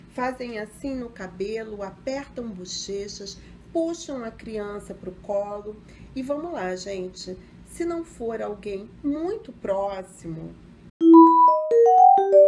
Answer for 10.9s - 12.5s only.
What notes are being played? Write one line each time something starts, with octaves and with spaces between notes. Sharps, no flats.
E4
B5
B5
D#5
A#4
F#5
G5
G4
D5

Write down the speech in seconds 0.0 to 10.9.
fazem assim no cabelo, apertam bochechas, puxam a criança para o colo. E vamos lá, gente. Se não for alguém muito próximo,